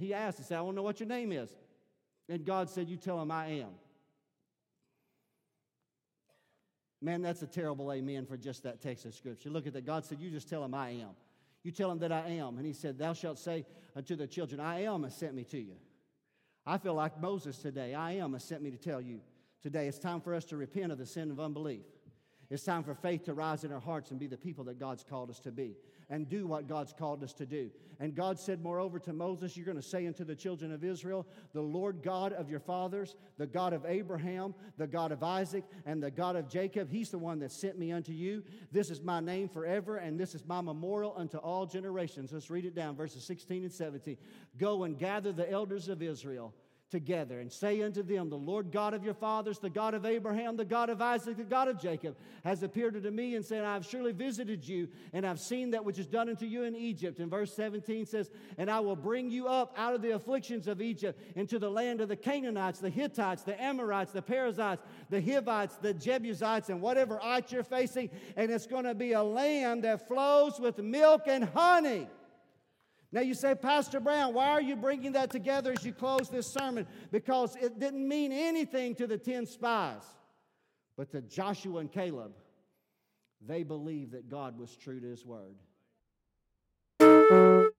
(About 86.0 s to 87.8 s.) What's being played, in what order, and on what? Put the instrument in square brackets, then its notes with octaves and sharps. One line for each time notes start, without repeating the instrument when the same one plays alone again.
[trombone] D#4 [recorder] A4
[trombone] F#3